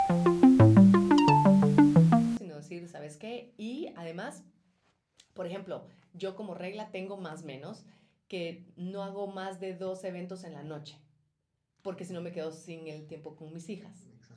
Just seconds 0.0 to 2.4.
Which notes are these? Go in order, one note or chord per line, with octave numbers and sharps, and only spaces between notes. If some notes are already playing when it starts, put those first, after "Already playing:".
Already playing: G5
F3
F4
C4
A2
G3
F4
D4
A#5
D3 A5
G3
D3
D4
E3
A#3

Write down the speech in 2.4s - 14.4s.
sino decir, ¿sabes qué? Y además, por ejemplo, yo como regla tengo más menos que no hago más de dos eventos en la noche, porque si no me quedo sin el tiempo con mis hijas. Exacto.